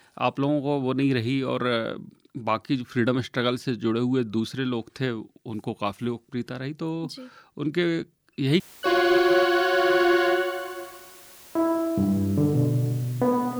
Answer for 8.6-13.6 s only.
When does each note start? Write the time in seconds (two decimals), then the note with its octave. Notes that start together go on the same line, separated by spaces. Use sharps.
8.83 F4 F#4 C#5 F#6
11.55 E4
11.97 G2
12.37 D3
12.54 B2
13.22 B3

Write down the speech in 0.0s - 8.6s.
आप लोगों को वो नहीं रही और बाकी जो फ्रीडम स्ट्रगल से जुड़े हुए दूसरे लोग थे उनको काफ़ी लोकप्रियता रही। तो उनके यही